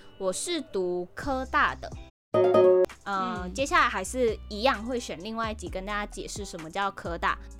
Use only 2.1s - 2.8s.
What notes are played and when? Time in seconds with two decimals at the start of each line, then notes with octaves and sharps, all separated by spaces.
2.34 F#3 D#5
2.44 F5
2.54 F#3 D#5
2.64 C#5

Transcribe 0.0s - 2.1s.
我是读科大的，